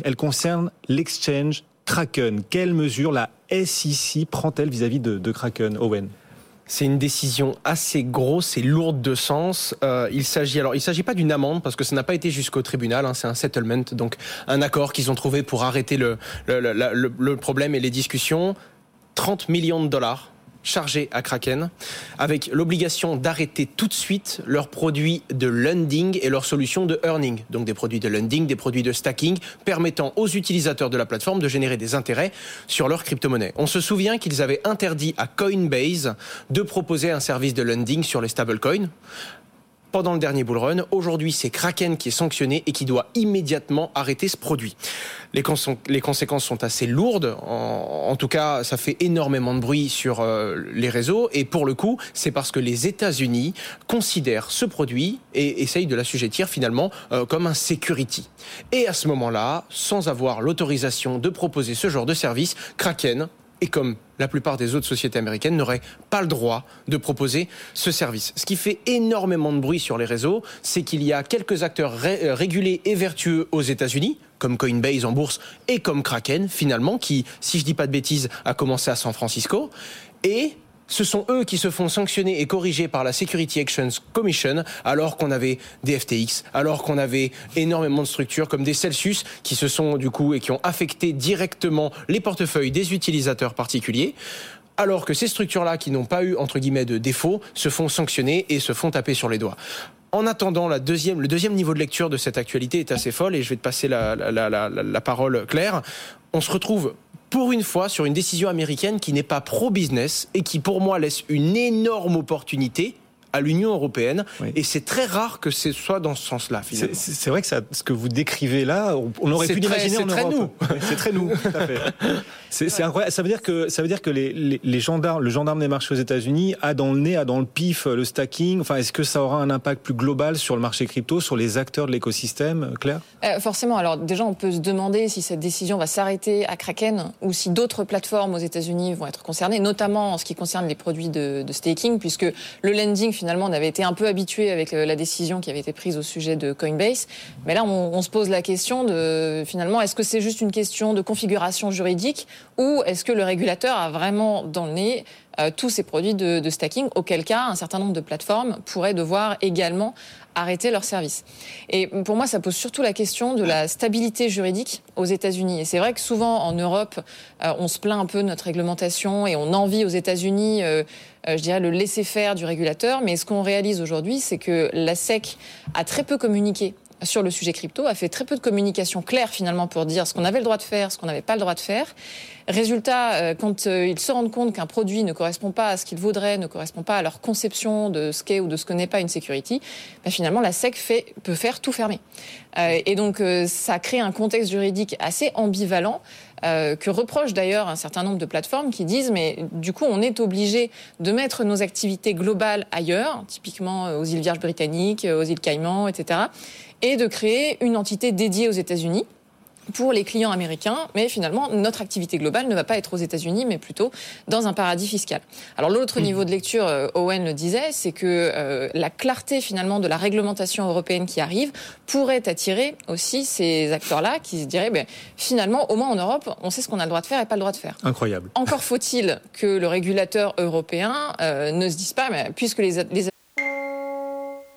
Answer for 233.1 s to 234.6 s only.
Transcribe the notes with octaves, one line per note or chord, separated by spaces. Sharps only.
C#4 C7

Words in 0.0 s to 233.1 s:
Elle concerne l'exchange Kraken. Quelle mesure la SEC prend-elle vis-à-vis de Kraken, Owen? C'est une décision assez grosse et lourde de sens. Euh, il s'agit alors, il s'agit pas d'une amende parce que ça n'a pas été jusqu'au tribunal. Hein, c'est un settlement, donc un accord qu'ils ont trouvé pour arrêter le, le, le, le problème et les discussions. 30 millions de dollars chargés à Kraken, avec l'obligation d'arrêter tout de suite leurs produits de lending et leurs solutions de earning, donc des produits de lending, des produits de stacking, permettant aux utilisateurs de la plateforme de générer des intérêts sur leurs crypto-monnaies. On se souvient qu'ils avaient interdit à Coinbase de proposer un service de lending sur les stablecoins pendant le dernier bull run. Aujourd'hui, c'est Kraken qui est sanctionné et qui doit immédiatement arrêter ce produit. Les, conséquences sont assez lourdes. En, tout cas, ça fait énormément de bruit sur euh, les réseaux. Et pour le coup, c'est parce que les États-Unis considèrent ce produit et essayent de l'assujettir finalement euh, comme un security. Et à ce moment-là, sans avoir l'autorisation de proposer ce genre de service, Kraken et comme la plupart des autres sociétés américaines n'auraient pas le droit de proposer ce service. Ce qui fait énormément de bruit sur les réseaux, c'est qu'il y a quelques acteurs euh, régulés et vertueux aux États-Unis, comme Coinbase en bourse et comme Kraken finalement, qui, si je dis pas de bêtises, a commencé à San Francisco, et ce sont eux qui se font sanctionner et corriger par la Security Actions Commission, alors qu'on avait des FTX, alors qu'on avait énormément de structures comme des Celsius qui se sont du coup et qui ont affecté directement les portefeuilles des utilisateurs particuliers alors que ces structures-là, qui n'ont pas eu, entre guillemets, de défaut, se font sanctionner et se font taper sur les doigts. En attendant, la deuxième, le deuxième niveau de lecture de cette actualité est assez folle et je vais te passer la, la, la, la parole claire. On se retrouve pour une fois sur une décision américaine qui n'est pas pro-business et qui pour moi laisse une énorme opportunité à l'Union européenne. Et c'est très rare que ce soit dans ce sens-là, finalement. C'est vrai que ça, ce que vous décrivez là, on aurait pu l'imaginer en très Europe. C'est très nous. C'est incroyable. Ça veut dire que ça veut dire que les, les, les gendarmes, le gendarme des marchés aux États-Unis a dans le nez, a dans le pif le stacking. Enfin, est-ce que ça aura un impact plus global sur le marché crypto, sur les acteurs de l'écosystème, Claire? Euh, Forcément. Alors déjà, on peut se demander si cette décision va s'arrêter à Kraken ou si d'autres plateformes aux États-Unis vont être concernées, notamment en ce qui concerne les produits de, de staking, puisque le lending finalement on avait été un peu habitué avec euh, la décision qui avait été prise au sujet de Coinbase, mais là on, on se pose la question de finalement est-ce que c'est juste une question de configuration juridique ou est-ce que le régulateur a vraiment dans le nez tous ces produits de, de, stacking, auquel cas un certain nombre de plateformes pourraient devoir également arrêter leur service. Et pour moi, ça pose surtout la question de la stabilité juridique aux États-Unis. Et c'est vrai que souvent en Europe, euh, on se plaint un peu de notre réglementation et on envie aux États-Unis, euh, je dirais, le laisser-faire du régulateur. Mais ce qu'on réalise aujourd'hui, c'est que la SEC a très peu communiqué sur le sujet crypto, a fait très peu de communication claire finalement pour dire ce qu'on avait le droit de faire, ce qu'on n'avait pas le droit de faire. Résultat, euh, quand euh, ils se rendent compte qu'un produit ne correspond pas à ce qu'il vaudrait, ne correspond pas à leur conception de ce qu'est ou de ce que n'est pas une security, ben finalement la SEC fait, peut faire tout fermer. Euh, et donc ça crée un contexte juridique assez ambivalent que reprochent d'ailleurs un certain nombre de plateformes qui disent mais du coup on est obligé de mettre nos activités globales ailleurs, typiquement aux îles Vierges britanniques, aux îles Caïmans, etc et de créer une entité dédiée aux États-Unis pour les clients américains, mais finalement, notre activité globale ne va pas être aux États-Unis, mais plutôt dans un paradis fiscal. Alors l'autre mmh. niveau de lecture, euh, Owen le disait, c'est que euh, la clarté finalement de la réglementation européenne qui arrive pourrait attirer aussi ces acteurs-là qui se diraient, ben, finalement, au moins en Europe, on sait ce qu'on a le droit de faire et pas le droit de faire. Incroyable. Encore faut-il que le régulateur européen euh, ne se dise pas, mais puisque les, les